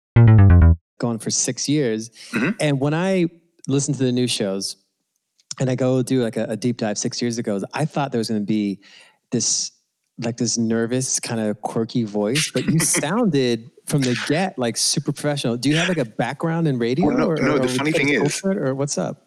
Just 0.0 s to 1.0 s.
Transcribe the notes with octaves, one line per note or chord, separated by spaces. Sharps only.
A#2
A2
G2
F2
E2